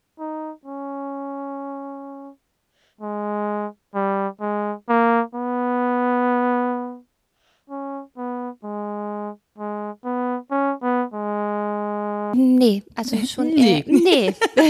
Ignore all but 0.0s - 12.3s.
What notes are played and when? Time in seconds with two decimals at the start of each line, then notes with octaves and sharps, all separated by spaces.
0.19 D#4
0.66 C#4
3.01 G#3
3.95 G3
4.41 G#3
4.89 A#3
5.35 B3
7.70 C#4
8.17 B3
8.64 G#3
9.58 G#3
10.05 B3
10.51 C#4
10.82 B3
11.14 G#3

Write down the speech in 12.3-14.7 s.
Nee, also schon nee. Äh, nee.